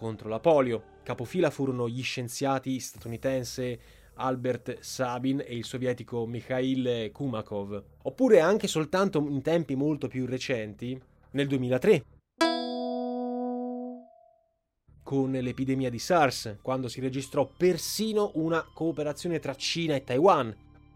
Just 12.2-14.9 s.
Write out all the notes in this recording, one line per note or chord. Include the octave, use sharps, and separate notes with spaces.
B3 E4 E5 F5